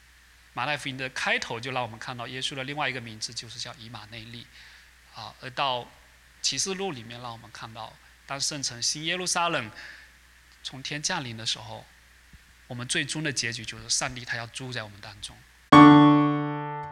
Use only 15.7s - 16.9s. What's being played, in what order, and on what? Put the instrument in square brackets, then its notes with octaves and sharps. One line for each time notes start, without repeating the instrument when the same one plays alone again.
[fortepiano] D3 C#6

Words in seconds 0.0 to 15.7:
马太福音的开头就让我们看到耶稣的另外一个名字就是叫以马内利，啊，而到启示录里面让我们看到，当圣城新耶路撒冷从天降临的时候。我们最终的结局就是上帝，他要住在我们当中，